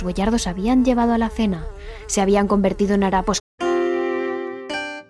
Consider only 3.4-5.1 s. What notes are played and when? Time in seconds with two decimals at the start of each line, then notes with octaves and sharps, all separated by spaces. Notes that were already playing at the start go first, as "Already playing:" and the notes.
3.61 C4 F4 G4
4.70 D4 G5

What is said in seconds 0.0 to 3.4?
boyardos habían llevado a la cena se habían convertido en harapos